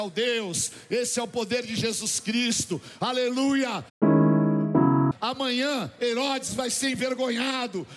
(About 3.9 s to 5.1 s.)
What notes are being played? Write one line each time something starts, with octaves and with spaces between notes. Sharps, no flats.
D#3 G#3 C#4 E4
C#3 F#3 B3 E4